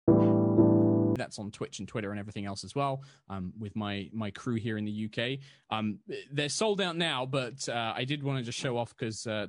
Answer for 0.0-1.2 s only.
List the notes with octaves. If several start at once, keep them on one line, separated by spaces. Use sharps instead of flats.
A2 E3 G3 B3 D4
A2 E3 G3 B3 D4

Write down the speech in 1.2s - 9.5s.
that's on Twitch and Twitter and everything else as well. Um, with my my crew here in the UK, um, they're sold out now, but uh, I did want to just show off because uh,